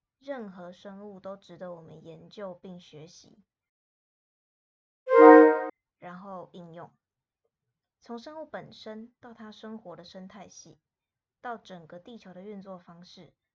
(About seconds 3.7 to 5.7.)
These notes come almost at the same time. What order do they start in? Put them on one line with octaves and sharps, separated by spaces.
C5 A#4 D#4 F#5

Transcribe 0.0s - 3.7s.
任何生物都值得我们研究并学习，